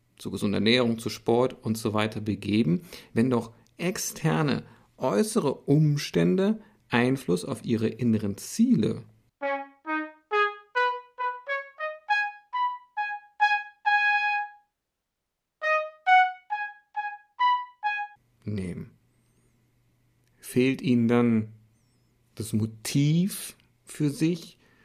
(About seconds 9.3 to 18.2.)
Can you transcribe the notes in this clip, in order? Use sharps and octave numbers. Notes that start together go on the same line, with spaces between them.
C#4
D#4
G#4
B4
B4
C#5
D#5
G#5
B5
G#5
G#5
G#5
D#5
F#5
G#5
G#5
B5
G#5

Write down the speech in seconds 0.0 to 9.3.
zu gesunder Ernährung, zu Sport und so weiter begeben, wenn doch externe, äußere Umstände Einfluss auf ihre inneren Ziele